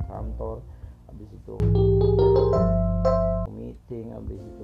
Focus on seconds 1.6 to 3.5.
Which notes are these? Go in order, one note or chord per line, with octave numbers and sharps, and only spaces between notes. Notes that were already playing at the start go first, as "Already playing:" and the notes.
Already playing: A#1 G#2 E3 G#4
G4
G#4
G4 A#4
G#4 C5
G1 G2 F3 C5 E5
C5 E5